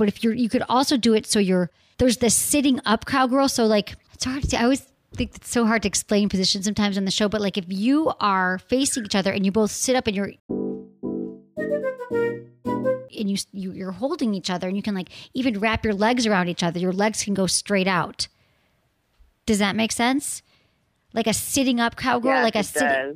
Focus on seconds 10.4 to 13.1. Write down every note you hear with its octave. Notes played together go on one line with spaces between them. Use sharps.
D3 G3 B3 E4 A4
D3 G3 B3 E4 A4
D3 G3 B3 E4 A4 D#5
D5
C5
B4
B2 G#3 B3 D4 F4 A#4
B2 G#3 B3 D4 F4 B4
C5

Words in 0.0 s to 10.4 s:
But if you're you could also do it so you're there's this sitting up cowgirl. So like it's hard to say. I always think it's so hard to explain position sometimes on the show. But like if you are facing each other and you both sit up and you're